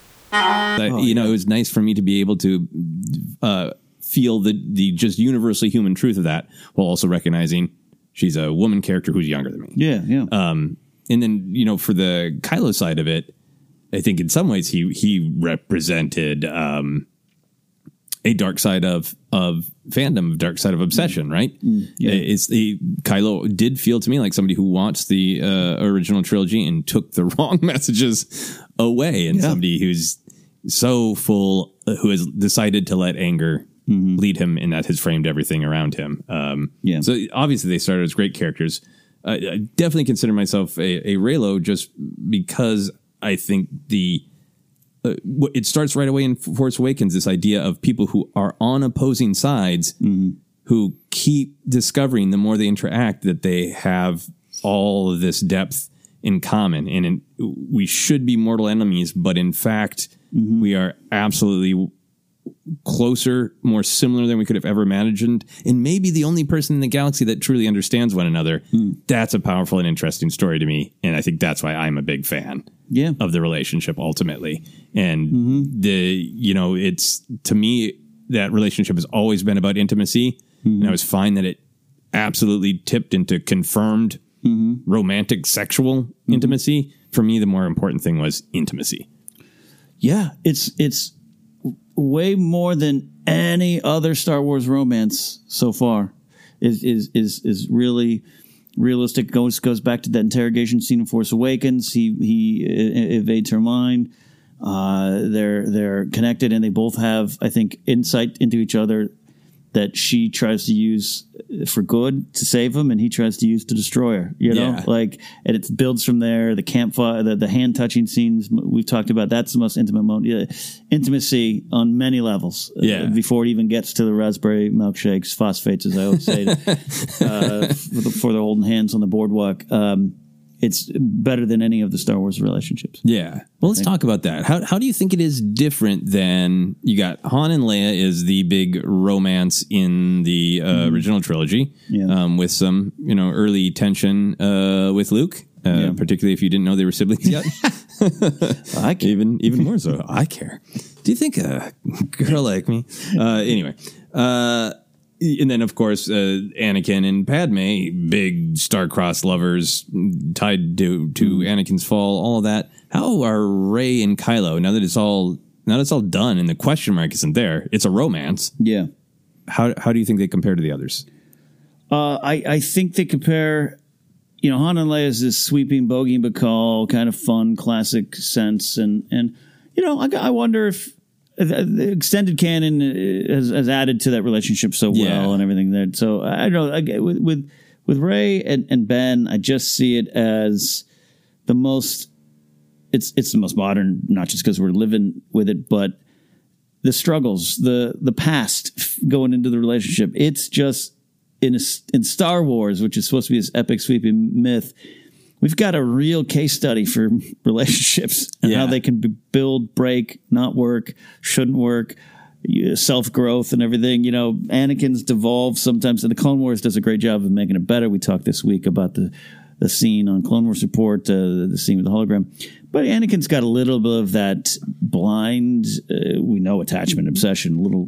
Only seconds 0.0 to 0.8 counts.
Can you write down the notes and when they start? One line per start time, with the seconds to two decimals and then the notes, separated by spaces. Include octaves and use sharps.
0.32 G#3
0.40 F#3
0.49 G#3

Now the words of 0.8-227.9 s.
I, Oh, you know, it was nice for me to be able to uh, feel the the just universally human truth of that, while also recognizing she's a woman character who's younger than me. Yeah. Yeah. Um, and then you know, for the Kylo side of it, I think in some ways he he represented um, a dark side of of fandom, dark side of obsession, right? yeah. It's the Kylo did feel to me like somebody who watched the uh, original trilogy and took the wrong messages away, and Yeah. somebody who's so full, uh, who has decided to let anger lead him, and that has framed everything around him. Um, Yeah. So obviously they started as great characters. I, I definitely consider myself a, a Reylo just because I think the uh, it starts right away in Force Awakens. This idea of people who are on opposing sides who keep discovering the more they interact that they have all of this depth in common, and in, we should be mortal enemies, but in fact, we are absolutely closer, more similar than we could have ever imagined, and maybe the only person in the galaxy that truly understands one another. Hmm. That's a powerful and interesting story to me, and I think that's why I'm a big fan Yeah. of the relationship ultimately. And mm-hmm. the you know, it's to me that relationship has always been about intimacy, and mm-hmm. I was fine that it absolutely tipped into confirmed mm-hmm. romantic sexual intimacy. For me, the more important thing was intimacy. Yeah, it's it's way more than any other Star Wars romance so far. Is is is is really realistic. Goes goes back to that interrogation scene in Force Awakens. He he evades her mind. Uh, they're they're connected, and they both have, I think, insight into each other that she tries to use for good to save him, and he tries to use to destroy her. You know, Yeah. like, and it builds from there. The campfire, the, the hand touching scenes we've talked about. That's the most intimate moment. Yeah, intimacy on many levels. uh, Yeah. before it even gets to the raspberry milkshakes, phosphates, as I always say, uh, for, the, for the holding hands on the boardwalk. Um, it's better than any of the Star Wars relationships. Yeah. Well, let's talk about that. How, how do you think it is different than you got Han and Leia is the big romance in the uh, original trilogy, Yeah. um, with some you know early tension uh, with Luke, uh, Yeah. particularly if you didn't know they were siblings yet. I care. even even more so. I care. Do you think a girl like me? Uh, anyway, uh, and then of course uh, Anakin and Padme, big star-crossed lovers tied to to Anakin's fall. All of that. How are Rey and Kylo now that it's all now that it's all done and the question mark isn't there? It's a romance. Yeah. How how do you think they compare to the others? Uh, I, I think they compare, you know, Han and Leia is this sweeping Bogey Bacall kind of fun, classic sense. And, and you know, I, I wonder if the extended canon uh, has, has added to that relationship so well Yeah. and everything there. So I don't know. I, with, with, with Rey and, and Ben, I just see it as the most, it's, it's the most modern, not just because we're living with it, but the struggles, the the past going into the relationship. It's just in a, in Star Wars, which is supposed to be this epic sweeping myth. We've got a real case study for relationships and how they can be, build, break, not work, shouldn't work, self growth and everything. You know, Anakin's devolved sometimes, and the Clone Wars does a great job of making it better. We talked this week about the the scene on Clone Wars Report, uh, the scene with the hologram. But Anakin's got a little bit of that blind, uh, we know attachment obsession, little,